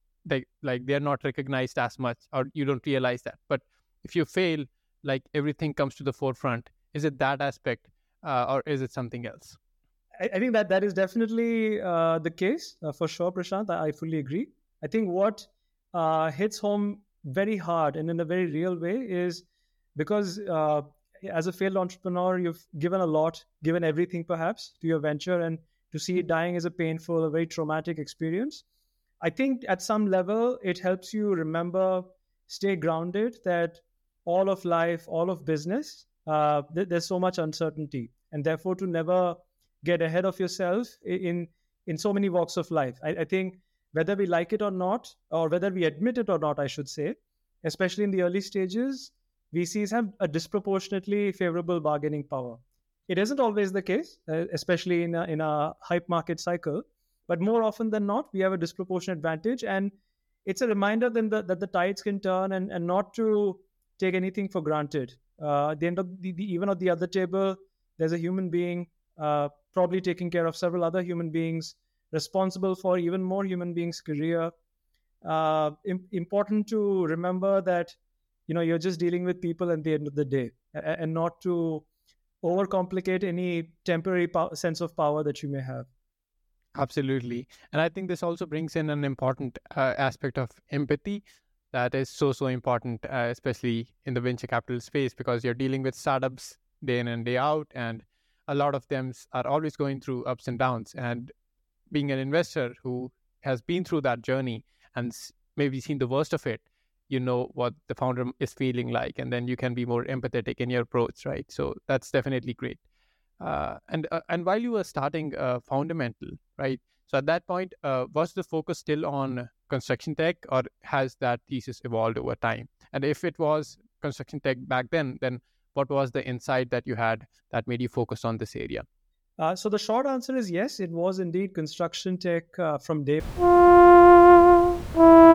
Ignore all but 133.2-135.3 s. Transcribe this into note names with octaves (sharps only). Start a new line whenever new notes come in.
F4
E4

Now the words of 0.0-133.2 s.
they like they're not recognized as much or you don't realize that. But if you fail like everything comes to the forefront. Is it that aspect uh, or is it something else? I, think that that is definitely uh, the case uh, for sure prashant. I, I, fully agree. I think what uh, hits home very hard and in a very real way is because uh, as a failed entrepreneur, you've given a lot, given everything perhaps to your venture, and to see it dying is a painful, a very traumatic experience. I think at some level, it helps you remember, stay grounded that all of life, all of business, uh, th- there's so much uncertainty, and therefore to never get ahead of yourself in in so many walks of life. I, I think whether we like it or not, or whether we admit it or not, I should say, especially in the early stages, VCs have a disproportionately favorable bargaining power. It isn't always the case, uh, especially in a, in a hype market cycle, but more often than not, we have a disproportionate advantage. And it's a reminder then that, the tides can turn and, and not to take anything for granted. Uh, at the end of the, the, even at the other table, there's a human being uh, probably taking care of several other human beings, responsible for even more human beings' career. Uh, Im- important to remember that you know you're just dealing with people at the end of the day, and, and not to overcomplicate any temporary po- sense of power that you may have. Absolutely. And I think this also brings in an important uh, aspect of empathy that is so, so important, uh, especially in the venture capital space, because you're dealing with startups day in and day out. And a lot of them are always going through ups and downs. And being an investor who has been through that journey and maybe seen the worst of it, you know what the founder is feeling like. And then you can be more empathetic in your approach, right? So that's definitely great. Uh, and uh, and while you were starting uh, Foundamental, right? So at that point, uh, was the focus still on construction tech, or has that thesis evolved over time? And if it was construction tech back then, then what was the insight that you had that made you focus on this area? Uh, so the short answer is yes, it was indeed construction tech uh, from day